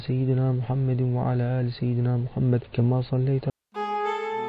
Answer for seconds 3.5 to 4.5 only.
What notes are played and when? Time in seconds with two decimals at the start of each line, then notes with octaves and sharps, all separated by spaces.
3.75 G#3 G#4
4.04 A4
4.33 B2